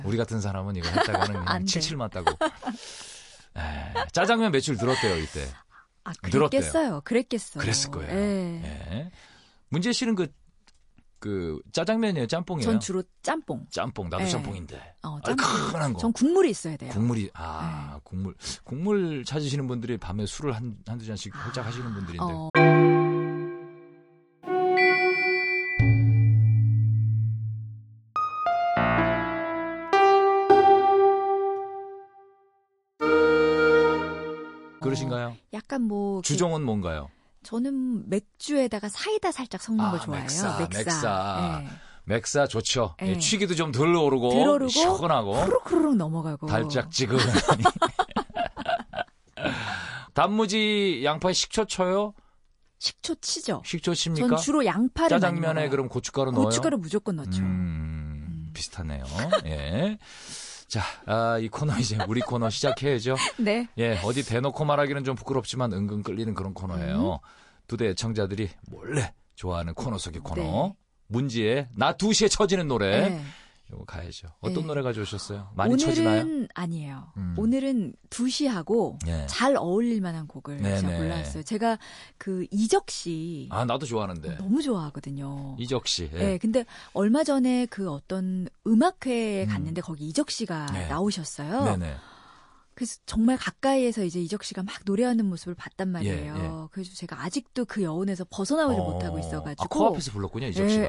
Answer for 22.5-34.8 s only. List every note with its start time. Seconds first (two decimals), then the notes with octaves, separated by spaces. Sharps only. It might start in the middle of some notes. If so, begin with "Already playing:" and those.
22.55 D#3 D4 F4 E5 G5
24.45 F#4
24.77 B6 D7
25.79 A2 C#4
28.16 D#6
28.46 F5
28.76 A#1
28.98 E4
29.93 G4
30.50 G4
33.02 E2 D#4 A#4